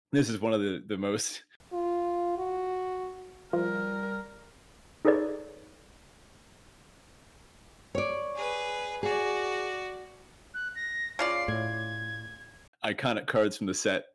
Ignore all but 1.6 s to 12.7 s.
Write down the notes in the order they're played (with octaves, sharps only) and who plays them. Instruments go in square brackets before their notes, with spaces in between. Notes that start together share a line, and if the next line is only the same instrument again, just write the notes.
[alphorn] F4
F#4
[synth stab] F3 [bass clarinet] G3 [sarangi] A#4
[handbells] D#4 G#4 A4 B4 C#5 D5
[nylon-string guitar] C#5 D5
[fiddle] G#4 B4
[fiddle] F#4 D5 [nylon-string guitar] G#4
[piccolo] F#6
A#6
[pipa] C#3 F4 D5 [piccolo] C7
[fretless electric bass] A2 [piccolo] G#6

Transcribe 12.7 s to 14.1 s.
iconic cards from the set.